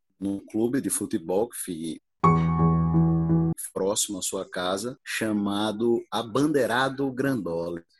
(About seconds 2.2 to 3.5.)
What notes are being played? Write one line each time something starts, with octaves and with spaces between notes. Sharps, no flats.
E2 C#6
E2
E3
E3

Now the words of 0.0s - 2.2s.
num clube de futebol que